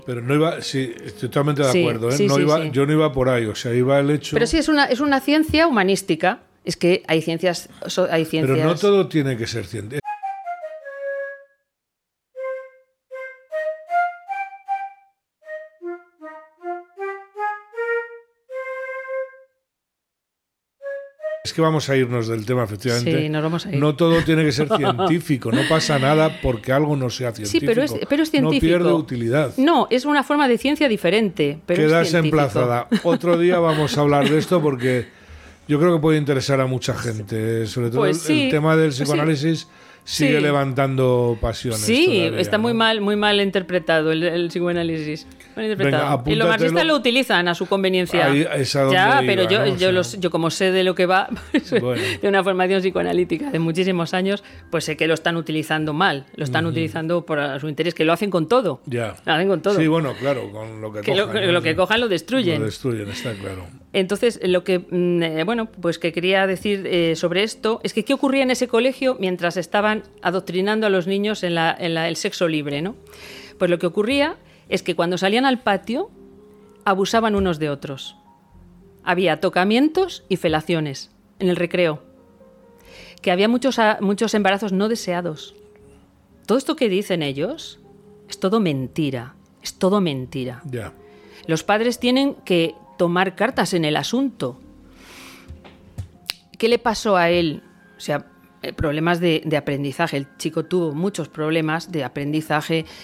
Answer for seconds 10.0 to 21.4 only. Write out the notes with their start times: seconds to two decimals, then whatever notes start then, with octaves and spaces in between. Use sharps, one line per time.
10.04 G#5
10.23 G5
10.43 F5
10.61 D#5
10.81 C#5
12.35 C5
13.12 C5
13.50 D#5
13.88 F5
14.28 G5
14.66 G5
15.42 D#5
15.80 F4
16.20 D#4
16.58 F4
16.97 G4
17.35 G#4
17.73 A#4
18.50 C5
20.81 C#5
21.19 D#5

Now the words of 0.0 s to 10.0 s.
Pero no iba, sí, estoy totalmente de acuerdo. no iba, yo no iba por ahí, o sea, iba el hecho. Pero sí es una es una ciencia humanística es que hay ciencias, hay ciencias. Pero no todo tiene que ser científico.